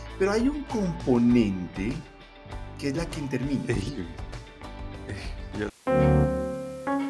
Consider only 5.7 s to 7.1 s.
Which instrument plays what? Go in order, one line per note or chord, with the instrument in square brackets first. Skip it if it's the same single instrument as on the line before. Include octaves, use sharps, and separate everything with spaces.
[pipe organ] D2 D3 F#3 A#3 [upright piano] C4
[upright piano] C#4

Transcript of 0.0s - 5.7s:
Pero hay un componente que es la que intermina. Yo